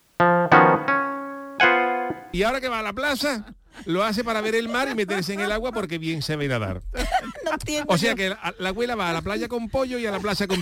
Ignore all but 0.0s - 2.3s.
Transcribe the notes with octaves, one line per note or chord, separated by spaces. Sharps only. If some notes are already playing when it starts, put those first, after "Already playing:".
F3
D#3 F3 B3 C#4 D#4 F#4
C#4
B3 F4 C5 F#5 G#5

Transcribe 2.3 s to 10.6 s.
Y ahora que va a la plaza, lo hace para ver el mar y meterse en el agua porque bien sabe nadar. No entiendo O sea yo. que la, la abuela va a la playa con pollo y a la plaza con